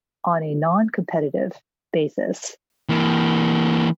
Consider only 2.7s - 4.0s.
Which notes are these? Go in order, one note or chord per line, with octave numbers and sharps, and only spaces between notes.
E3 A#3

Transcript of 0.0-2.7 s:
on a non-competitive basis.